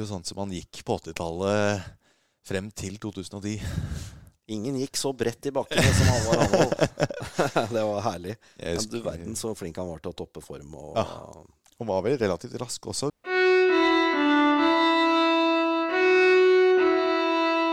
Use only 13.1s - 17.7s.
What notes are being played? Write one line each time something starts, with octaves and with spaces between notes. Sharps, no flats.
F#4
E4
D4
E4
F#4
E4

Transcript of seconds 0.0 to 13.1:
jo sånn som han gikk på 80-tallet frem til 2010. Ingen gikk så bredt i bakkene som Halvard Hanevold. det var herlig. Men du verden så flink han var til å toppe form. Og, Ja. Han var vel relativt rask også,